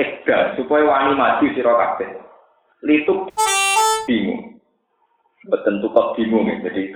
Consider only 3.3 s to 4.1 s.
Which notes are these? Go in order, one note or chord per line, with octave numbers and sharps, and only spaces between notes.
A4
G4
A4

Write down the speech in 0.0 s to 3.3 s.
ekdal, supaya wani maju sira kabeh. Lituk